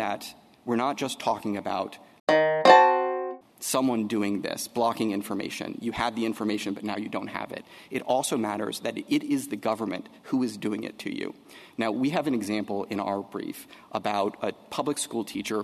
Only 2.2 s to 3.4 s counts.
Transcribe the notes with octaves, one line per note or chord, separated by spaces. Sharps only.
D#3
C4 F#4 A5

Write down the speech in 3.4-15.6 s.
someone doing this, blocking information. You had the information, but now you don't have it. It also matters that it is the government who is doing it to you. Now, we have an example in our brief about a public school teacher